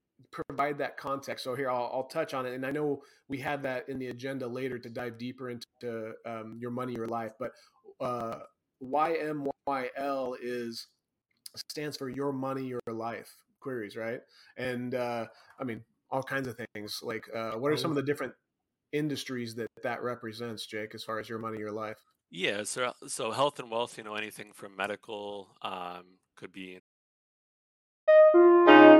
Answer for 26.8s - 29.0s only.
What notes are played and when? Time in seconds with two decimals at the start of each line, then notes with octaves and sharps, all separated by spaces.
28.08 D#5
28.34 F4
28.67 C#3 D#4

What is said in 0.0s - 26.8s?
provide that context. So here, I'll, I'll, touch on it, and I know we had that in the agenda later to dive deeper into um, your money, your life. But uh, YMYL is stands for your money, your life queries, right? And uh, I mean, all kinds of things. Like, uh, what are some of the different industries that that represents, Jake, as far as your money, your life? Yeah, so so health and wealth, you know, anything from medical, um, could be you